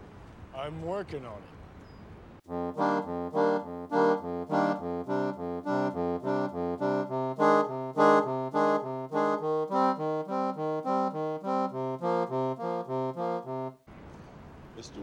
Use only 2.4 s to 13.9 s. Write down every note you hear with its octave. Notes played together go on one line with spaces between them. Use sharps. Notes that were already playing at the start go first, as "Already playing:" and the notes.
F2
D#3 G3 A#3 D4
F2
D#3 G3 A#3 D4
F2
D#3 G3 A#3 D4
F2
D#3 G3 A#3 D4
F2
C3 G3 D4
F2
C3 G3 D4
F2
C3 G3 D4
F2
C3 G3 D4
C3
D#3 G#3 D4 G#4
C3
D#3 G#3 D4 G#4
C3
D#3 G#3 D4 G#4
C3
D#3 G#3 D4 G#4
D#3
G3 C4
D#3
G3 C4
D#3
G3 C4
D#3
G3 C4
C3
F3 A#3
C3
F3 A#3
C3
F3 A#3
C3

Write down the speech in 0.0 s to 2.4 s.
I'm working on it.